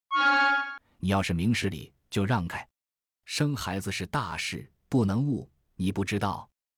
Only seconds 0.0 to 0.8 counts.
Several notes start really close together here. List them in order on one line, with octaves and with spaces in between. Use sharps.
C#6 F6 G#5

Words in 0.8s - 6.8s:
你要是明事理，就让开。生孩子是大事，不能误，你不知道。”